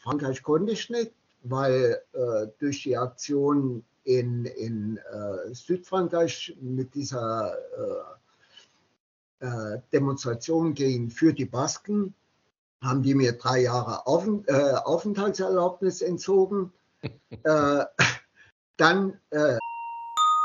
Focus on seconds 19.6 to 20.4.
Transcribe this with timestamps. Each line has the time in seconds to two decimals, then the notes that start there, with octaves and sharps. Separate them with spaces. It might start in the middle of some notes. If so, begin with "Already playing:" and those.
Already playing: A#5
20.17 D#6